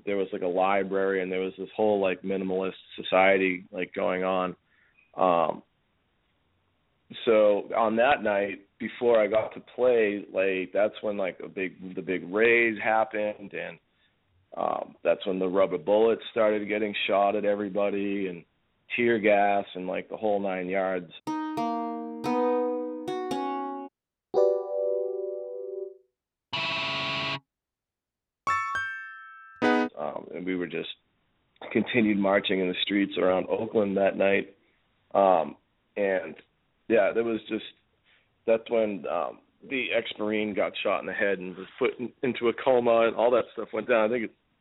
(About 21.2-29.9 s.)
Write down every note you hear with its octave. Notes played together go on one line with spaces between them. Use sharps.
D#4
A#3
B3 D#4
F#4
C#4 F#5
F#4 G4 B4 D5
C#3 E4
C#6 E6 A6 C#7
G6
B3 D#4 G#4 B4 F#5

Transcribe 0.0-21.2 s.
there was like a library, and there was this whole like minimalist society like going on. Um, so on that night before I got to play, like that's when like a big the big raise happened and um that's when the rubber bullets started getting shot at everybody and tear gas and like the whole nine yards.